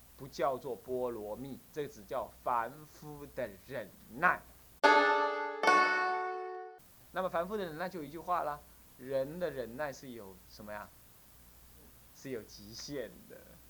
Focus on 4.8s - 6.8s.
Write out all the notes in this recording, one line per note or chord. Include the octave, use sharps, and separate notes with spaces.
D4 G#4 A4
F#4 A4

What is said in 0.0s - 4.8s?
不叫做波罗蜜，这个只叫凡夫的忍耐。